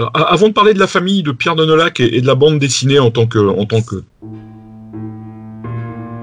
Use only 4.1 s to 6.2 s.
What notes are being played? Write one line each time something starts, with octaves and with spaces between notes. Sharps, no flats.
A2
A2
A#2
A2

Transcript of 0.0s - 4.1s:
avant de parler de la famille de Pierre Donolac et, et de la bande dessinée en tant que, en tant que,